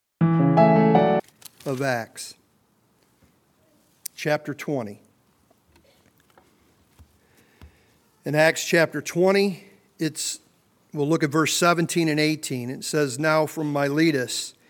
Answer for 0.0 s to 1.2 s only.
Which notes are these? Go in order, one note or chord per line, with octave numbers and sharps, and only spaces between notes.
E3
C#3
A3 E5 G#5
A3
F#3 D5 F#5